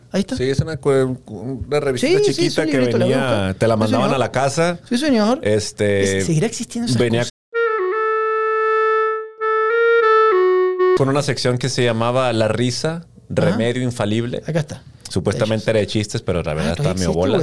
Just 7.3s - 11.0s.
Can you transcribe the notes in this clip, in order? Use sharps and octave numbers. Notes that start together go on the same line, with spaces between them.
A#4
A4
F#4
A4
A4
A#4
A4
F#4
F#4